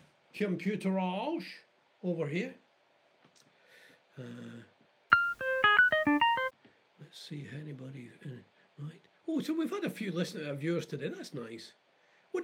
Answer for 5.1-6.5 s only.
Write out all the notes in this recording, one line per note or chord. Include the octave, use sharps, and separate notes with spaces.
F6
C5
G#4
F#6
D#5
D4
A#5
C5